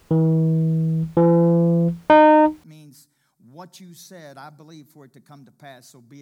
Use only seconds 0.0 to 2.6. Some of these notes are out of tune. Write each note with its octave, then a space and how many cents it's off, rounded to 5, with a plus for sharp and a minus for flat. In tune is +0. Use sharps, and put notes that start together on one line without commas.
E3 -40
E3 +45
D#4 -25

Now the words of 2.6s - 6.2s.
means what you said, I believe for it to come to pass, so be